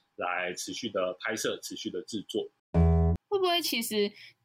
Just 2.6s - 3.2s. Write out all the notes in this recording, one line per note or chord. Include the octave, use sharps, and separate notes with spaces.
E2